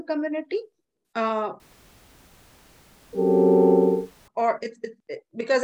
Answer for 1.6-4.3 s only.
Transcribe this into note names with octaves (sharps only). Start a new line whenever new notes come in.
F#3 C4 C#4 G4 A4 A#4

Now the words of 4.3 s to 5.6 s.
or it, it, it, because